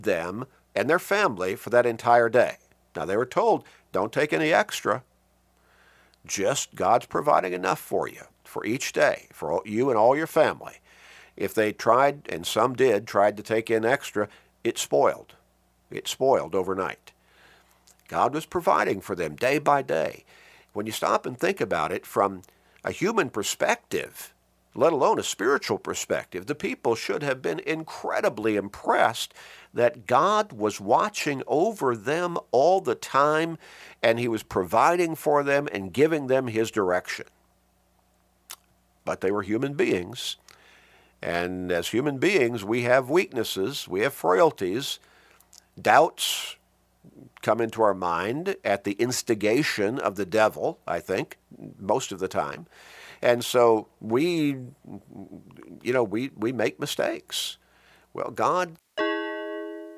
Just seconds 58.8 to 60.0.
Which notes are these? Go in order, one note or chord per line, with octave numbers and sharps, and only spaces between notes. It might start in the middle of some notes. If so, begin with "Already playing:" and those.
E4 G#4 D#5